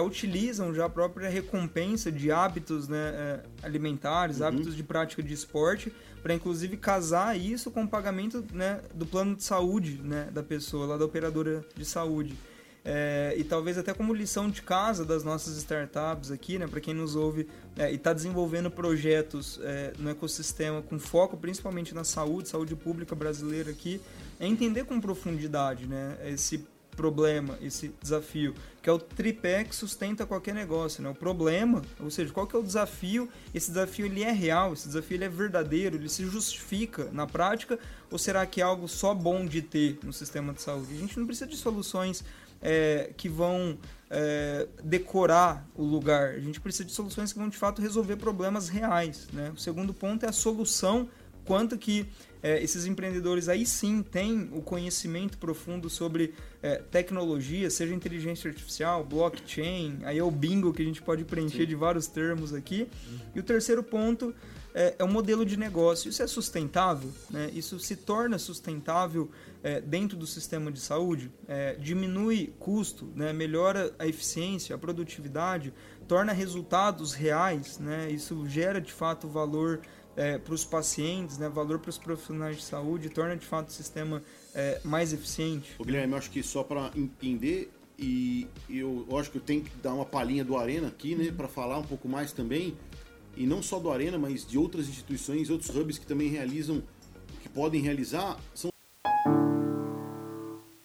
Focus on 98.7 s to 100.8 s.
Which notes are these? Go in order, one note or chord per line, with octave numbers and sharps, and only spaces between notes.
G#5
A2 D3